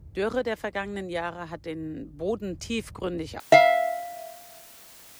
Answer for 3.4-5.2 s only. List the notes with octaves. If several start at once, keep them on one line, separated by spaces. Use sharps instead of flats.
E5 F5